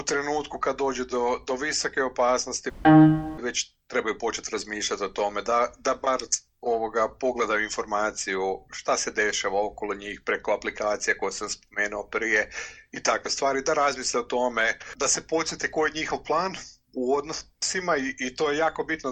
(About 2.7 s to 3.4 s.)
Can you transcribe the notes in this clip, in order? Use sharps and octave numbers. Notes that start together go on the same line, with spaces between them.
D#3